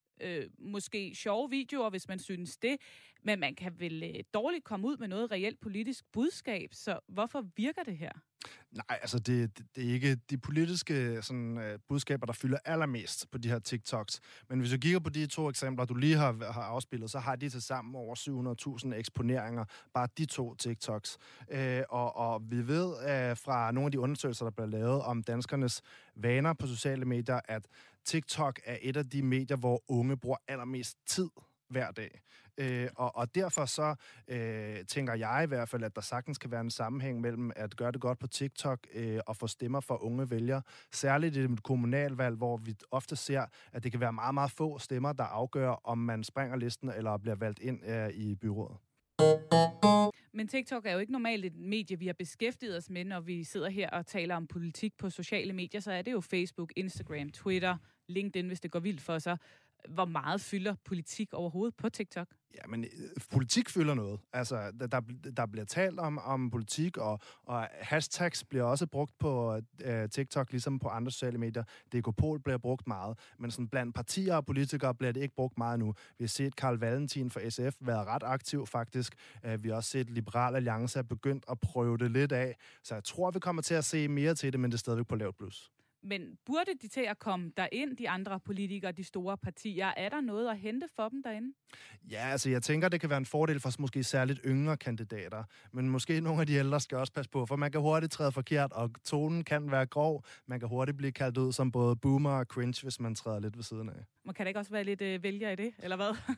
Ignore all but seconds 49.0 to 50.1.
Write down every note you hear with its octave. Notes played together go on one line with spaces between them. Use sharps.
D#3
E3
G#3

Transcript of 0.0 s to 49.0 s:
øh, måske sjove videoer, hvis man synes det, men man kan vel øh, dårligt komme ud med noget reelt politisk budskab, så hvorfor virker det her? Nej, altså det, det, det er ikke de politiske sådan, øh, budskaber, der fylder allermest på de her TikToks. Men hvis du kigger på de to eksempler, du lige har, har afspillet, så har de til sammen over 700.000 eksponeringer, bare de to TikToks. Øh, og, og vi ved øh, fra nogle af de undersøgelser, der bliver lavet om danskernes vaner på sociale medier, at TikTok er et af de medier, hvor unge bruger allermest tid hver dag. Øh, og, og derfor så øh, tænker jeg i hvert fald, at der sagtens kan være en sammenhæng mellem at gøre det godt på TikTok øh, og få stemmer fra unge vælgere. Særligt i et kommunalvalg, hvor vi ofte ser, at det kan være meget, meget få stemmer, der afgør, om man springer listen eller bliver valgt ind øh, i byrådet.